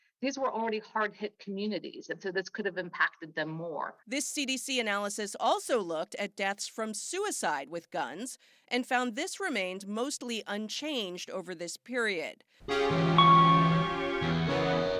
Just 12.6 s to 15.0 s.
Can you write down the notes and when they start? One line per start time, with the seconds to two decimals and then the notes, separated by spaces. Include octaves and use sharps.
12.69 C#4 F4 G4 G#4
12.91 E3 F#3
13.18 C#6
14.22 E2
14.47 C#3 E3 B3 A#4 C#5